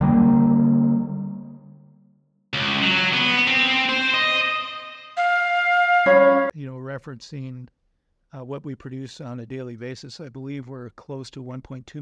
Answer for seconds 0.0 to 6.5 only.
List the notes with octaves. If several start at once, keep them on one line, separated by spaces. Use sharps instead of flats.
D3 G3 A#3
C#2
F#3
B3
C4
C5
D#5
F5
C#4 C#5 B5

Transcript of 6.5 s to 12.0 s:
you know, referencing uh, what we produce on a daily basis, I believe we're close to 1.2